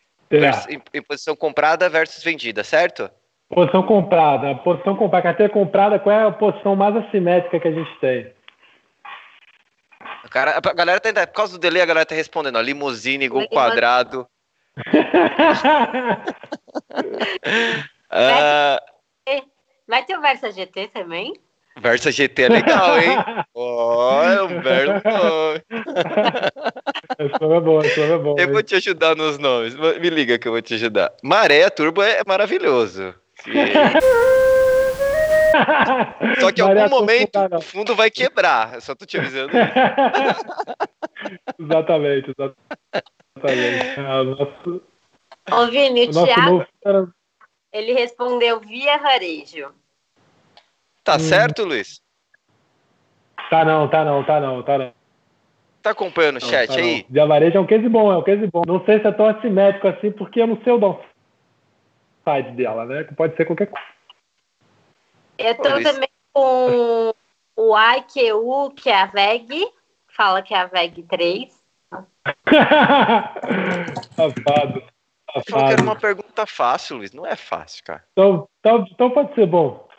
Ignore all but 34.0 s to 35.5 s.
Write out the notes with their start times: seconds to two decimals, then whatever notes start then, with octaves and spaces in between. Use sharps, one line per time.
34.01 C5
34.12 A#4
34.23 C5
34.98 C#5
35.14 D#5
35.29 D#5